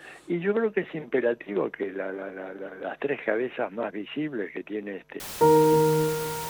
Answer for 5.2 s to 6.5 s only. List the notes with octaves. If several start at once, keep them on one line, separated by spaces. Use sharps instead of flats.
D#3 A#4
D#3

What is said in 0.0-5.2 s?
Y yo creo que es imperativo que las tres cabezas más visibles que tiene este